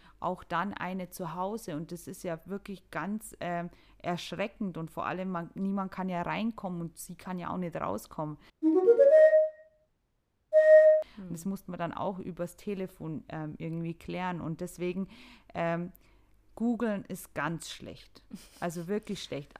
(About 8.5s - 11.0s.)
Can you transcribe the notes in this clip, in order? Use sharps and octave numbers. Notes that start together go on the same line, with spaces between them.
D#4
F#4
A#4
C#5
D#5
D#5